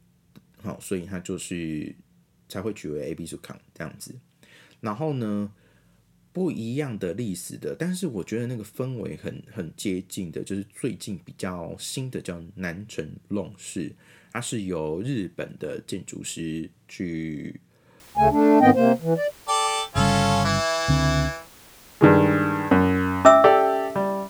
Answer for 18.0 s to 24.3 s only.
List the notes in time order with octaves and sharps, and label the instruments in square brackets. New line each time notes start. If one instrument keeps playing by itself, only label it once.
[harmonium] D2 C#3 A3 G#5
A3 D4
G#2 D#3 B3 C4 D#5 G5
C3 A#3 C5
E3
D5
[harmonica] G4 A4 D5
[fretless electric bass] G1 C#3 G3 [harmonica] C#4 F4 A4
[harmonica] E3 E4
[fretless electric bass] C#2 D3 C4
[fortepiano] G2 D#3 G#3
F#2
[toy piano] C#4 E5 E6 [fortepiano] D6
[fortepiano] G4 A4 D5
G3